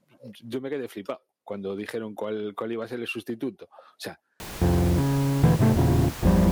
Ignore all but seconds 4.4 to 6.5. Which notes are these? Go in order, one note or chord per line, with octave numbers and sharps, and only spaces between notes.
C2 F2
C#3
D2 A#2 D3 E3
G#2 C3 F#3 A3
E1 E2 A#2 C#3
G1 E2 F3 G3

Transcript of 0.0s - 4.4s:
yo me quedé flipado cuando dijeron cuál, cuál iba a ser el sustituto. O sea,